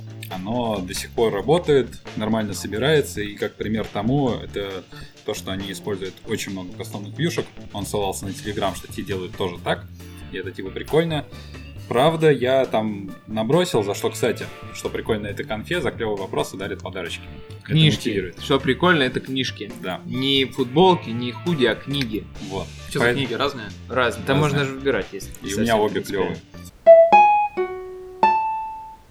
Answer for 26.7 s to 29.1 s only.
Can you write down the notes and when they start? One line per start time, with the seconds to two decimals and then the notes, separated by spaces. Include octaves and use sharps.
26.86 E5
27.12 G#5
27.57 F#4
28.23 A5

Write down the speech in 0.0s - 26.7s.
оно до сих пор работает, нормально собирается, и как пример тому, это то, что они используют очень много кастомных вьюшек. Он ссылался на Telegram, что те делают тоже так, и это типа прикольно. Правда, я там набросил, за что, кстати, что прикольно, это конфе, за клевые вопросы дарит подарочки. Книжки. Что прикольно, это книжки. Да, Не футболки, не худи, а книги. вот. Что за Поэт- книги разные? Разные. Там Разные. можно же выбирать, если И у меня обе клевые.